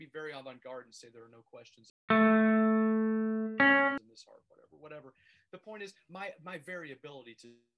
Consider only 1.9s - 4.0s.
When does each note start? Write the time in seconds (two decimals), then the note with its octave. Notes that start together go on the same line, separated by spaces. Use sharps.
2.10 A3
3.60 C#4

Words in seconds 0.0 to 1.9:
very avant-garde and say there are no questions